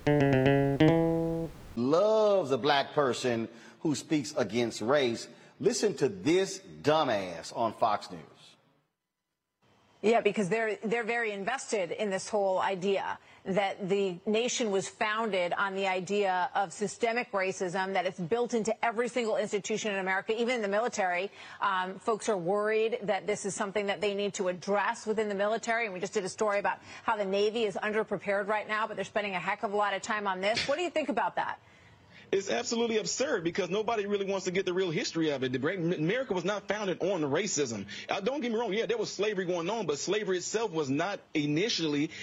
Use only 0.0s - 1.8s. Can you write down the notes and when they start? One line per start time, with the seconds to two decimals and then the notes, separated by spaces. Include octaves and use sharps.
0.07 D3
0.20 C#3
0.33 C3
0.46 C#3
0.80 D#3
0.88 E3